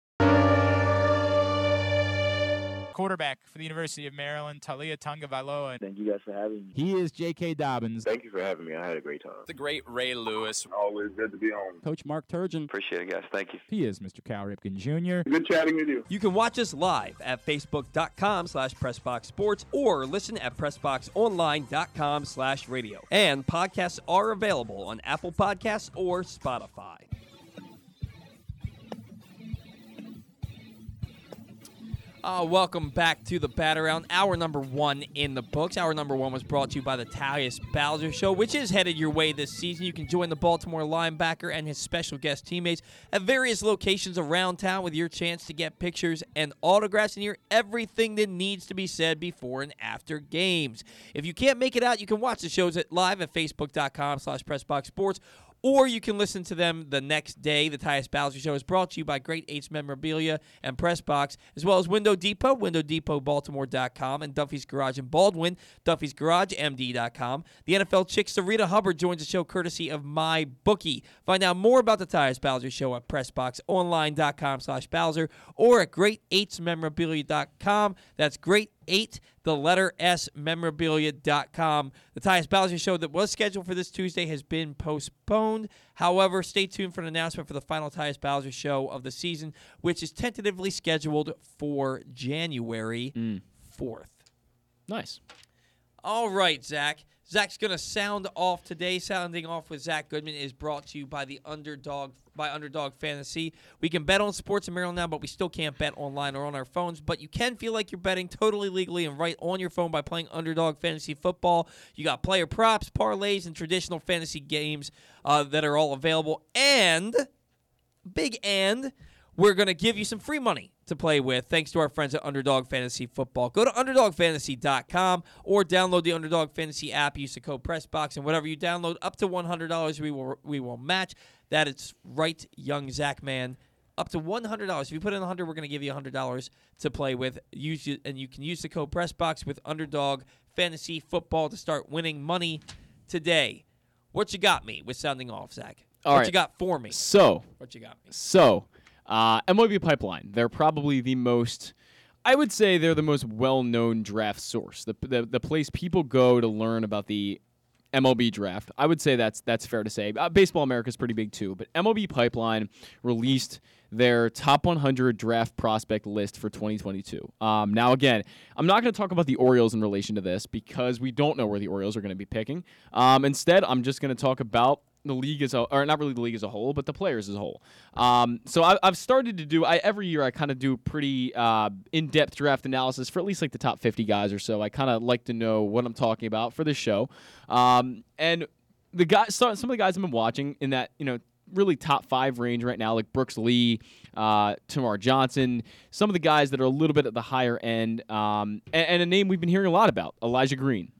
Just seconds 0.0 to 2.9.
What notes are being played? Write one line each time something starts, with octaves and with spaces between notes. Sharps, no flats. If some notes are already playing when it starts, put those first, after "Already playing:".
G2 C#4 D4 A#4 D5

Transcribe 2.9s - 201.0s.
Quarterback for the University of Maryland, Taulia Tagovailoa. Thank you guys for having me. He is J.K. Dobbins. Thank you for having me. I had a great time. The great Ray Lewis. Always good to be on. Coach Mark Turgeon. Appreciate it, guys. Thank you. He is Mr. Cal Ripken Jr. Good chatting with you. You can watch us live at facebook.com slash pressboxsports or listen at pressboxonline.com slash radio. And podcasts are available on Apple Podcasts or Spotify. Uh, welcome back to the Bat Around. Hour number one in the books. Hour number one was brought to you by the Tyus Bowser Show, which is headed your way this season. You can join the Baltimore linebacker and his special guest teammates at various locations around town with your chance to get pictures and autographs and hear everything that needs to be said before and after games. If you can't make it out, you can watch the shows at live at facebook.com slash pressboxsports or you can listen to them the next day. The Tyus Bowser Show is brought to you by Great Eights Memorabilia and Pressbox, as well as Window Depot, WindowDepotBaltimore.com, and Duffy's Garage in Baldwin, Duffy'sGarageMD.com. The NFL chick Sarita Hubbard joins the show courtesy of My Bookie. Find out more about the Tyus Bowser Show at PressBoxOnline.com slash Bowser or at Great8smemorabilia.com. That's Great 8, the letter S, memorabilia.com. The Tyus Bowser show that was scheduled for this Tuesday has been postponed. However, stay tuned for an announcement for the final Tyus Bowser show of the season, which is tentatively scheduled for January mm. 4th. Nice. All right, Zach. Zach's gonna sound off today. Sounding off with Zach Goodman is brought to you by the Underdog by Underdog Fantasy. We can bet on sports in Maryland now, but we still can't bet online or on our phones. But you can feel like you're betting totally legally and right on your phone by playing Underdog Fantasy Football. You got player props, parlays, and traditional fantasy games uh, that are all available. And big and we're to give you some free money to play with thanks to our friends at Underdog Fantasy Football. Go to underdogfantasy.com or download the Underdog Fantasy app. Use the code PressBox and whatever you download up to $100 we will we will match. That is right, young Zach man. Up to $100. If you put in 100, we're going to give you $100 to play with. Use and you can use the code PressBox with Underdog Fantasy Football to start winning money today. What you got me with sounding off, Zach? All what right. you got for me? So, What you got me? So, uh, MLB Pipeline, they're probably the most, I would say they're the most well known draft source, the, the, the place people go to learn about the MLB draft. I would say that's that's fair to say. Uh, Baseball America is pretty big too, but MLB Pipeline released their top 100 draft prospect list for 2022. Um, now, again, I'm not going to talk about the Orioles in relation to this because we don't know where the Orioles are going to be picking. Um, instead, I'm just going to talk about the league as a, or not really the league as a whole, but the players as a whole. Um, so I, I've started to do. I every year I kind of do pretty uh, in-depth draft analysis for at least like the top 50 guys or so. I kind of like to know what I'm talking about for this show. Um, and the guys, some of the guys I've been watching in that you know really top five range right now, like Brooks Lee, uh, Termarr Johnson, some of the guys that are a little bit at the higher end, um, and, and a name we've been hearing a lot about, Elijah Green.